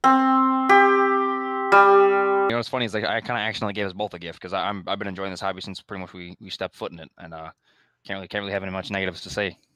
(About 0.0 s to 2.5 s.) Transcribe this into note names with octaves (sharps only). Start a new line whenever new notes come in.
C4
G4
G3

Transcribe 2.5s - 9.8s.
know what's funny is like i kind of accidentally gave us both a gift because i'm i've been enjoying this hobby since pretty much we we stepped foot in it and uh can't really can't really have any much negatives to say.